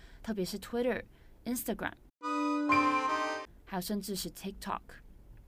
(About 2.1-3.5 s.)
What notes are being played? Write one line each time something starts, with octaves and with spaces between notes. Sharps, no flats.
D4 B4 D#6
C4 A4 C6 D7
D#4 G4 A4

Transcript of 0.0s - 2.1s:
特别是 Twitter、Instagram，